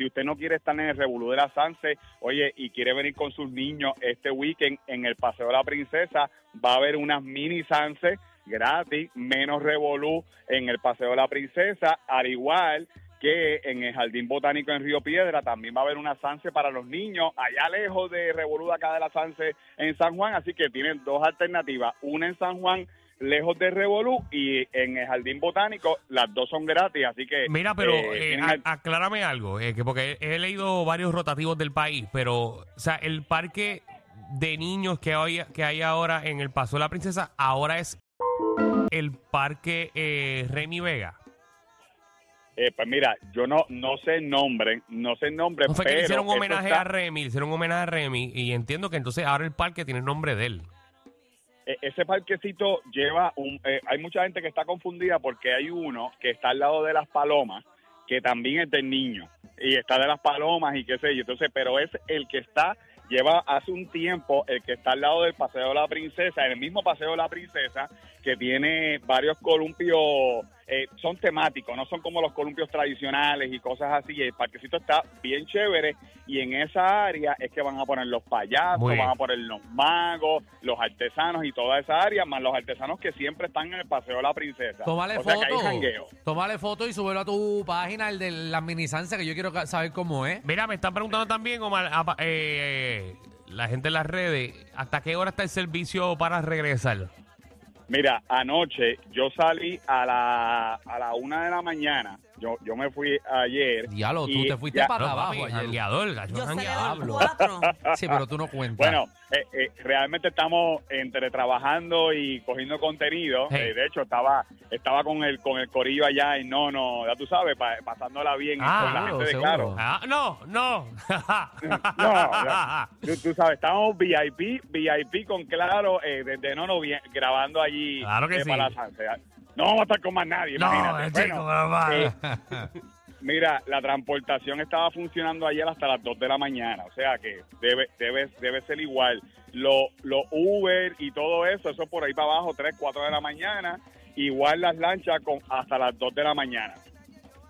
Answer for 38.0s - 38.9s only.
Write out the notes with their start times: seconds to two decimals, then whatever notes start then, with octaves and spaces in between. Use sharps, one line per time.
38.20 B4 A#5 C6
38.39 E4 A4
38.57 A3 D4 E4 A4 C5 E5
38.73 G#3 C4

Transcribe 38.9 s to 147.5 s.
el parque eh, Remy Vega. Eh, pues mira, yo no no sé el nombre, no sé el nombre, que pero hicieron eso homenaje está- a Remy, hicieron homenaje a Remy, y entiendo que entonces ahora el parque tiene el nombre de él. Eh, ese parquecito lleva un... eh, hay mucha gente que está confundida porque hay uno que está al lado de las palomas, que también es del niño, y está de las palomas y qué sé yo. Entonces, pero es el que está, lleva hace un tiempo, el que está al lado del Paseo de la Princesa, en el mismo Paseo de la Princesa, que tiene varios columpios, eh, son temáticos, no son como los columpios tradicionales y cosas así. y El parquecito está bien chévere y en esa área es que van a poner los payasos, van a poner los magos, los artesanos y toda esa área, más los artesanos que siempre están en el Paseo de la Princesa. Tómale o sea que hay foto. jangueo. Tómale foto y súbelo a tu página, el de la minisanza, que yo quiero saber cómo es. Mira, me están preguntando también, Omar, eh, la gente en las redes, ¿hasta qué hora está el servicio para regresar? Mira, anoche yo salí a la, a la una de la mañana. Yo, yo me fui ayer. Diablo, tú te fuiste ya- para No, abajo papi, ayer. jangueador, Yo jangueador. Sí, pero tú no cuentas. Bueno, eh, eh, realmente estamos entre trabajando y cogiendo contenido. Hey. Eh, de hecho, estaba estaba con el con el corillo allá en no, no, ya tú sabes, pa- pasándola bien Ah, con la seguro, gente de. Claro. Ah, no, no. No, ya, tú, tú sabes, estamos VIP, VIP con Claro, eh, desde no, no, bien- grabando allí Claro que eh, sí. para la Sanse. No vamos a estar con más nadie, no, imagínate. chico, Bueno, mamá. eh, Mira, la transportación estaba funcionando ayer hasta las 2 de la mañana, o sea que debe debe debe ser igual. Lo, lo Uber y todo eso, eso por ahí para abajo, 3, 4 de la mañana, igual las lanchas con hasta las 2 de la mañana.